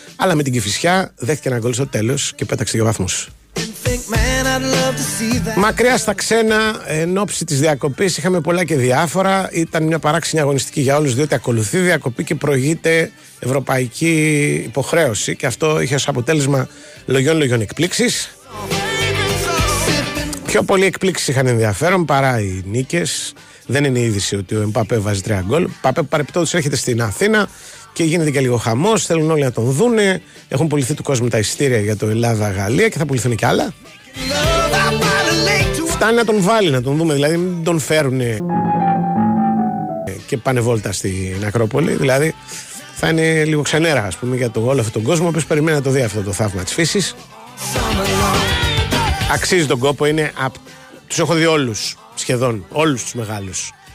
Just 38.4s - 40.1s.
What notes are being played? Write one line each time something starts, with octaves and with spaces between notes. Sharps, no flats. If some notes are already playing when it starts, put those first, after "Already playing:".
Already playing: F3
A1 G#5
G#5
F3
G5
F3 G5
A2 G#5
A1 G5
G#3 F#5
D#3
E5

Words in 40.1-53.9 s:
και πάνε βόλτα στην Ακρόπολη. Δηλαδή, θα είναι λίγο ξενέρα, ας πούμε, για το, όλο αυτόν τον κόσμο που περιμένει να το δει αυτό το θαύμα της φύσης. Αξίζει τον κόπο, είναι. Τους έχω δει όλους σχεδόν, όλους τους μεγάλους.